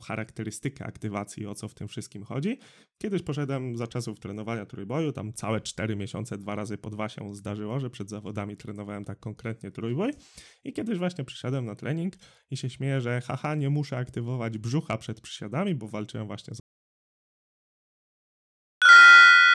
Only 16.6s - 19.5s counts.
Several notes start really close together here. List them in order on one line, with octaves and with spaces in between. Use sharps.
F#6 F6 B6 A#6 D#7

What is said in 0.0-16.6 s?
charakterystykę aktywacji i o co w tym wszystkim chodzi. Kiedyś poszedłem za czasów trenowania trójboju, tam całe 4 miesiące, dwa razy po dwa się zdarzyło, że przed zawodami trenowałem tak konkretnie trójboj i kiedyś właśnie przyszedłem na trening i się śmieję, że haha, nie muszę aktywować brzucha przed przysiadami, bo walczyłem właśnie z